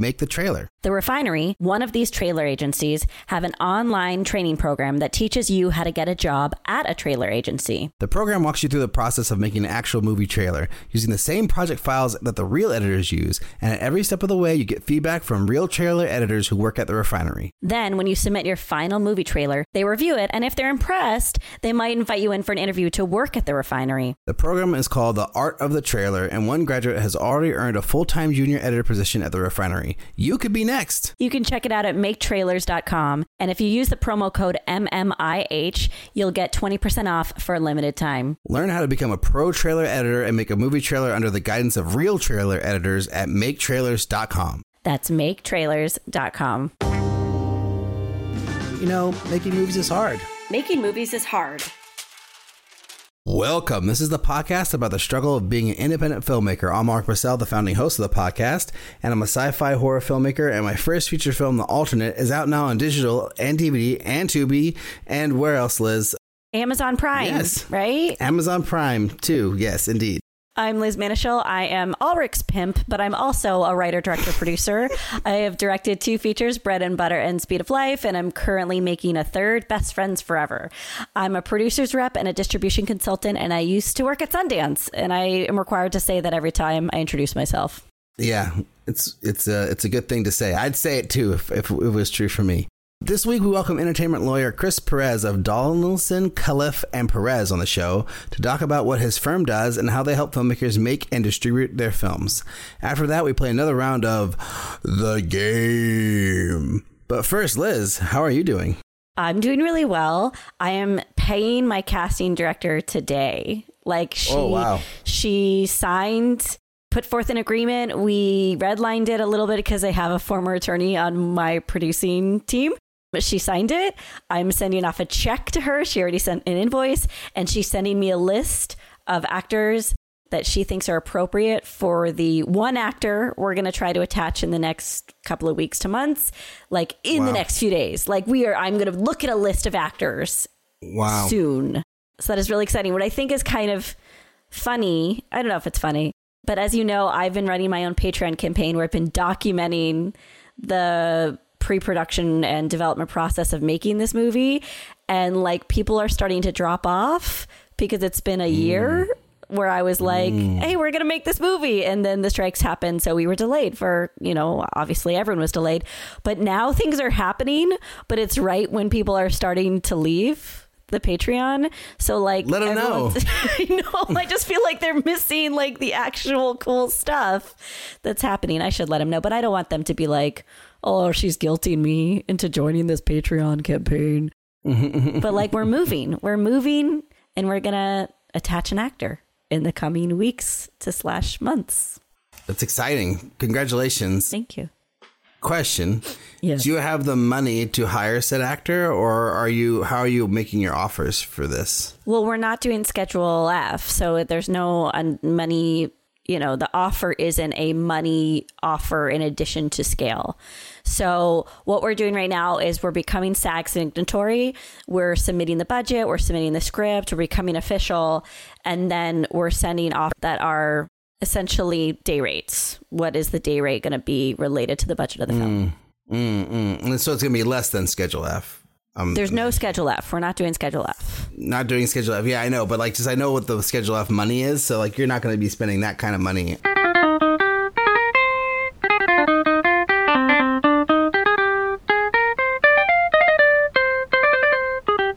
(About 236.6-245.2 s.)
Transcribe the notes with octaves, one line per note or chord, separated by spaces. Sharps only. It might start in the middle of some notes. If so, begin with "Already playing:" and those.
G4
G4
F4
F4
D#4
D#4
G4
A#4
G#4
A#4
C5
G4
G#4
G4
F4
D4
D#4
D#4
F4
G4
D4
C4
D4
C4
D4
D#4
G4
G#4
G4
G#4
A#4
C5
D5
G5
F5
D#5
F5
D#5
D5
C5
C5
D5
C5
D5
C5
G#4
G4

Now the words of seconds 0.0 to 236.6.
make the trailer. The Refinery, one of these trailer agencies, have an online training program that teaches you how to get a job at a trailer agency. The program walks you through the process of making an actual movie trailer using the same project files that the real editors use, and at every step of the way, you get feedback from real trailer editors who work at the Refinery. Then, when you submit your final movie trailer, they review it, and if they're impressed, they might invite you in for an interview to work at the refinery. The program is called The Art of the Trailer, and one graduate has already earned a full time junior editor position at the refinery. You could be next. You can check it out at maketrailers.com. And if you use the promo code MMIH, you'll get 20% off for a limited time. Learn how to become a pro trailer editor and make a movie trailer under the guidance of real trailer editors at maketrailers.com. That's maketrailers.com. You know, making movies is hard. Making movies is hard. Welcome. This is the podcast about the struggle of being an independent filmmaker. I'm Alrik Bursell, the founding host of the podcast, and I'm a sci fi horror filmmaker. And my first feature film, The Alternate, is out now on digital and DVD and Tubi. And where else, Liz? Amazon Prime. Yes. Right? Amazon Prime, too. Yes, indeed. I'm Liz Manashil. I am Alrik's pimp, but I'm also a writer, director, producer. I have directed two features, Bread and Butter and Speed of Life, and I'm currently making a third, Best Friends Forever. I'm a producer's rep and a distribution consultant, and I used to work at Sundance, and I am required to say that every time I introduce myself. Yeah, it's it's a it's a good thing to say. I'd say it too if, if it was true for me. This week, we welcome entertainment lawyer Chris Perez of Donaldson, Callif, and Perez on the show to talk about what his firm does and how they help filmmakers make and distribute their films. After that, we play another round of The Game. But first, Liz, how are you doing? I'm doing really well. I am paying my casting director today. Like oh, she, Oh, wow. she signed, put forth an agreement. We redlined it a little bit because I have a former attorney on my producing team. But she signed it. I'm sending off a check to her. She already sent an invoice, and she's sending me a list of actors that she thinks are appropriate for the one actor we're going to try to attach in the next couple of weeks to months, like in the next few days. Like we are, I'm going to look at a list of actors Wow. soon. So that is really exciting. What I think is kind of funny, I don't know if it's funny, but as you know, I've been running my own Patreon campaign where I've been documenting the pre-production and development process of making this movie and like people are starting to drop off because it's been a year mm. where I was like, mm. "Hey, we're going to make this movie." And then the strikes happened, so we were delayed for, you know, obviously everyone was delayed. But now things are happening, but it's right when people are starting to leave the Patreon. So like Let them know. I know. I just feel like they're missing like the actual cool stuff that's happening. I should let them know, but I don't want them to be like, "Oh, she's guilting me into joining this Patreon campaign." but like we're moving. We're moving and we're to attach an actor in the coming weeks to slash months. That's exciting. Congratulations. Thank you. Question. Yes. Do you have the money to hire said actor or are you how are you making your offers for this? Well, we're not doing Schedule F, so there's no uh, money. You know, the offer isn't a money offer in addition to scale. So, what we're doing right now is we're becoming SAG signatory. We're submitting the budget, we're submitting the script, we're becoming official, and then we're sending off that are essentially day rates. What is the day rate going to be related to the budget of the film? Mm, mm. And so it's going to be less than Schedule F. Um, There's no Schedule F. We're not doing Schedule F. not doing Schedule F. Yeah, I know, but like, just I know what the Schedule F money is. So like, you're not going to be spending that kind of money